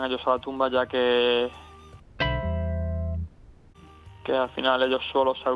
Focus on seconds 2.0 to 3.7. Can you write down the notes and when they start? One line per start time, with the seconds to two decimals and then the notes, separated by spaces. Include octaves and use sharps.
2.20 B1 D3 C5 E5 B5
2.43 E2 G3